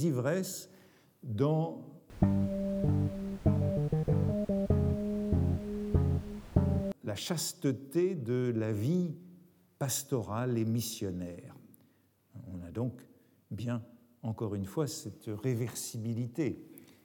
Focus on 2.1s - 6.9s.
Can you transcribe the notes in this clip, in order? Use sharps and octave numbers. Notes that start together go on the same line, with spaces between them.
G2 D3 G3
G2 D3
G2 D3 G#3
G3
D3
D#3
G2 D3 E3
G#3
G3
F2 C#3 G#3
F2 C#3
F2 C#3
F2 C#3 G3